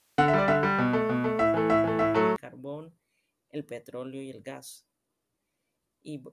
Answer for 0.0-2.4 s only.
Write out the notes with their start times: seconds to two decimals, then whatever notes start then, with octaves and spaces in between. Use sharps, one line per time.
0.18 D3 F#5
0.28 E5
0.33 G3 D5
0.48 D3 E5
0.63 G3
0.78 B2
0.93 A3
1.09 B2
1.24 A3
1.39 A2 E5
1.54 E3 A3
1.70 A2 E5
1.84 E3 A3
1.99 A2 E5
2.14 F#3 A3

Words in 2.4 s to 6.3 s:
carbón, el petróleo y el gas. Y